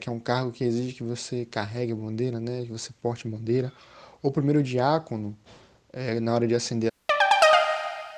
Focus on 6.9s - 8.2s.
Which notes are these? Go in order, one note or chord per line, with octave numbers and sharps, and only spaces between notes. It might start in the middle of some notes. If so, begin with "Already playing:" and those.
D5
G5
G5
D#5
F5